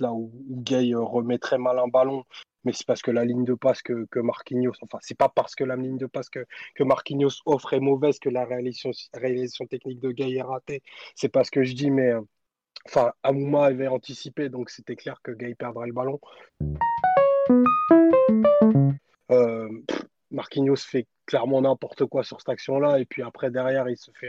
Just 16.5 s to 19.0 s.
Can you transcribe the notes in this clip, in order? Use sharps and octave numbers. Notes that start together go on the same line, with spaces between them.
D2
A#5
F#5
C#5
B3
D#6
E4
C5
A3
D5
A3
C#3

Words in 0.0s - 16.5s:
là où, où Gay euh, remet très mal un ballon mais c'est parce que la ligne de passe que, que Marquinhos, enfin, c'est pas parce que la ligne de passe que, que Marquinhos offre est mauvaise que la réalisation, réalisation technique de Gay est ratée. C'est pas ce que je dis, mais, euh, enfin, Amouma avait anticipé, donc c'était clair que Gay perdrait le ballon.